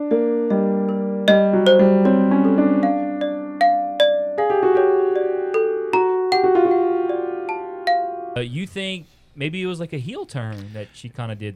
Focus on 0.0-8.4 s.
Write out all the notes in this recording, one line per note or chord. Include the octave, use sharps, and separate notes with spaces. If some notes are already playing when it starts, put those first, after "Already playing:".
Already playing: D4
A#3 D5
G3 D#5
A#4
G3 D#5
F#3
C5
G3
C4 C#5
C#4
A4
D4
F5
D5
F5
D5
G#4 F5
G4
F#4
G4 C#5
D5
A4
F#4 A#5
G4 F#5
F#4
F4
F#4
F#5
D5
A5
F5